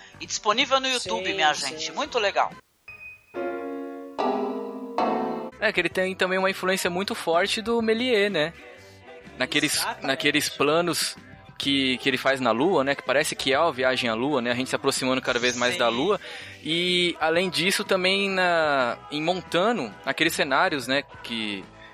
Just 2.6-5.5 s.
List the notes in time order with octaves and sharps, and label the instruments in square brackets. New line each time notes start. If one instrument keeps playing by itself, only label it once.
[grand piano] D#7
C#4 F4 A#4
[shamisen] G#3 G4 [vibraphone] B3 C4 A#4 [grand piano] E5
[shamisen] E3 F#4 [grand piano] A3 C4 [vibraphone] A#3